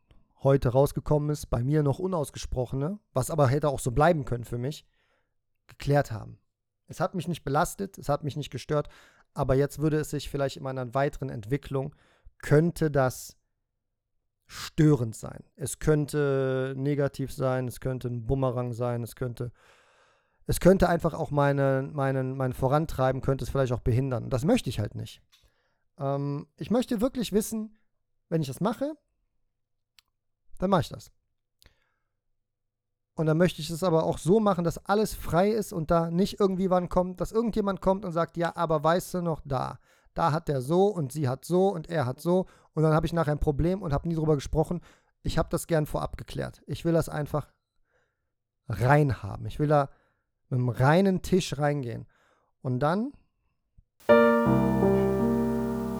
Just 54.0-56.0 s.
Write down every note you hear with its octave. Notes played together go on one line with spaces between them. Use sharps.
A#3 A#4 D5
C2
G3
A#3